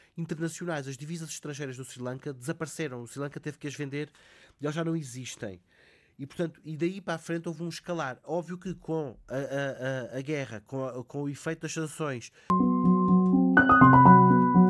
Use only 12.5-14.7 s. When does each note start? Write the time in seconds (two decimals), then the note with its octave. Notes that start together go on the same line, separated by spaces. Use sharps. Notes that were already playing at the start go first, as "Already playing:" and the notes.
Already playing: F#3 C6
12.60 B3
12.84 F#3
13.08 F#3
13.33 C4
13.57 C4 F#6
13.69 D#6
13.81 C3 C6
13.93 B5
14.05 F#3 B5
14.30 B3
14.54 F#3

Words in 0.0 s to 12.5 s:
internacionais. As divisas estrangeiras do Sri Lanka desapareceram. O Sri Lanka teve que as vender e elas já não existem. E, portanto, e daí para a frente houve um escalar. Óbvio que com a, a, a guerra, com, a, com o efeito das sanções,